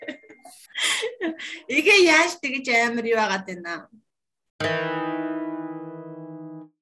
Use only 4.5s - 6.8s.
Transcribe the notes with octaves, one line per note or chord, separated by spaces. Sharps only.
D#3 E3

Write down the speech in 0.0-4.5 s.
игээ яаж тэгэж амар юу байгаад байна